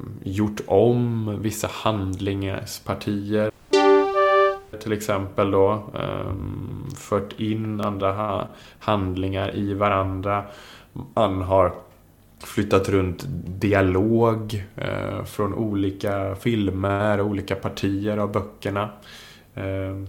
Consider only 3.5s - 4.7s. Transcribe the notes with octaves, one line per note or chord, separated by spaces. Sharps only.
D4 G4
D5